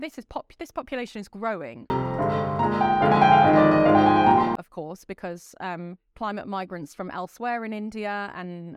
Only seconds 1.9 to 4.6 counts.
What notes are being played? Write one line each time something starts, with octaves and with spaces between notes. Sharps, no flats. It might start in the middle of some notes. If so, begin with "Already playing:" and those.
Already playing: F2 C3 G3 A#5
G2 D3 G#3
A#2 G#3 A#5
G5
F2 D3 G#3 F5
G#5
G5
F5
F2 D#3 G#3 D#5
D#5
D5
D#5
G#2 F3 G#3 F5
G5
G#5
G5
A#2 G3 A#5
C6